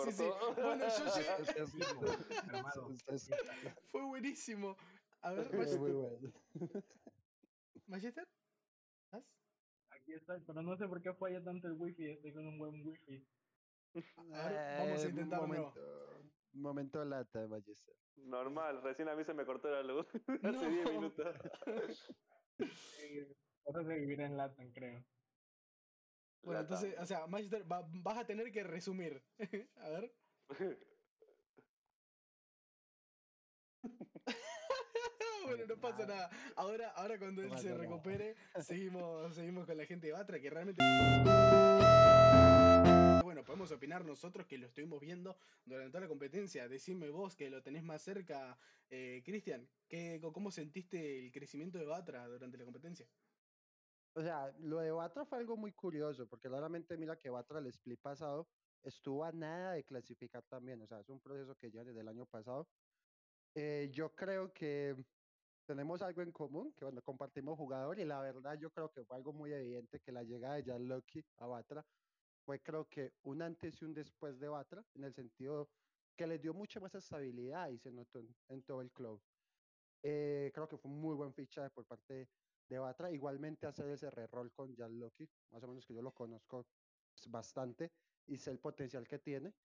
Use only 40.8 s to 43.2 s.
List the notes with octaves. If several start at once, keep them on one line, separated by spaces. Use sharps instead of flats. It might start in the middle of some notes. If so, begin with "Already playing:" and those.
Already playing: C3 F5
E1
G3 E5
G3
E1 E5
E1
F2
F2
F3 E5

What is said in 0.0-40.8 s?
Sí, sí. Bueno, yo llegué. Fue buenísimo. A ver, Magister. Muy bueno. ¿Magister? ¿Estás? Aquí estoy, pero no sé por qué falla tanto el wifi. Estoy con un buen wifi. A ver, vamos a intentar un momento, lata, Magister. Normal, recién a mí se me cortó la luz. Hace 10 minutos. Cosas de vivir en Latin, creo. Bueno, entonces, o sea, Magister, va, vas a tener que resumir. a ver. bueno, no pasa nada. Ahora, ahora cuando él se recupere, seguimos, seguimos con la gente de Batra, que realmente,